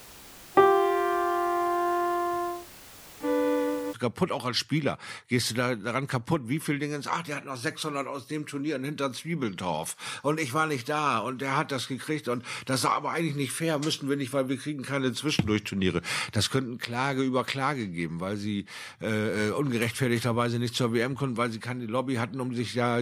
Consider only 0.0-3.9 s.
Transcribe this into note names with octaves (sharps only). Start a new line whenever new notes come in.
F4 G4
D4 B4